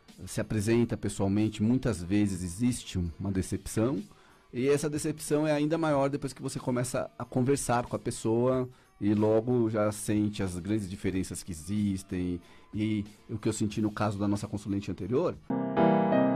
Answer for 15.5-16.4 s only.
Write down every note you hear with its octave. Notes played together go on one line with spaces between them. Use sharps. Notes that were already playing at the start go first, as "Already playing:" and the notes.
Already playing: C3 E3 G3 A#3
E3 G3 A#3
C3 D#5